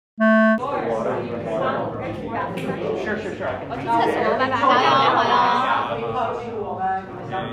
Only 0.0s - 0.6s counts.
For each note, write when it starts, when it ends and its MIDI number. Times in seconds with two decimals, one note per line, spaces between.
0.20 0.54 57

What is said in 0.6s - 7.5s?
是是是，我去厕所，拜拜。好呀好呀。可以靠近我们，你们相